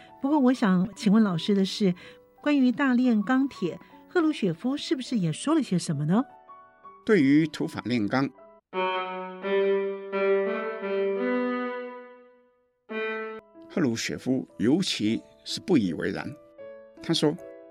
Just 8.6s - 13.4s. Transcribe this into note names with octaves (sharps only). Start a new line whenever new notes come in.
F#3
G3
G3
A3
G3
B3
A3